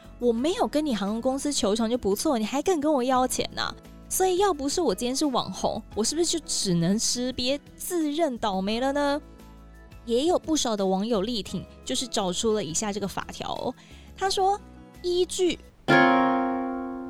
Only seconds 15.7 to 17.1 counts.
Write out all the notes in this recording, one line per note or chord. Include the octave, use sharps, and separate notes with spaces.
C4 F4 A#4 C#5